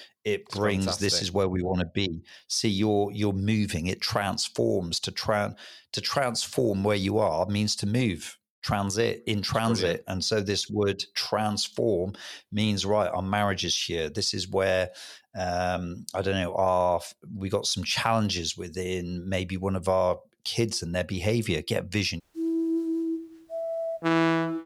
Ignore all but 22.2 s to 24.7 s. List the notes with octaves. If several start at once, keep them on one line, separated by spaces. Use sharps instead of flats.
E4
E5
E3 E4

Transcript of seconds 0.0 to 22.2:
It brings Fantastic. this is where we want to be. See, you're you're moving. It transforms to tran to transform where you are means to move transit in transit Brilliant. and so this word transform means right our marriage is here this is where um, i don't know our we got some challenges within maybe one of our kids and their behavior get vision